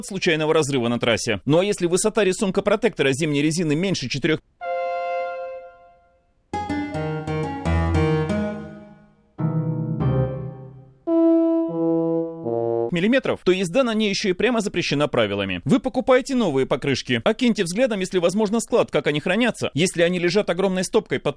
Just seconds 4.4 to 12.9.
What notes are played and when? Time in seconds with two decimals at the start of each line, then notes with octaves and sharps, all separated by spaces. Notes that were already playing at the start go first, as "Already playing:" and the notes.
4.62 C5 F5
6.53 G#4
6.69 D4
6.94 D#3
7.27 D#3
7.43 C#4
7.65 E2
7.94 D#3
8.29 G#3
9.38 B2 D#3 E3 A3
10.00 C#2 C3 C5 D5 G5
11.08 E4
11.69 E3
12.45 A#2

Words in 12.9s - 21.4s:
мм, то езда на ней еще и прямо запрещена правилами. Вы покупаете новые покрышки. Окиньте взглядом, если возможно, склад, как они хранятся. Если они лежат огромной стопкой под